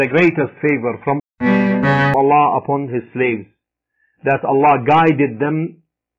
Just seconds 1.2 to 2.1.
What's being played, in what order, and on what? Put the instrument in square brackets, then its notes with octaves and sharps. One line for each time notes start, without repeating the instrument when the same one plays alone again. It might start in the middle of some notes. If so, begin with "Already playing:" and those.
[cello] B2 G3
C#3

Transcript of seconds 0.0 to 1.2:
the greatest favor from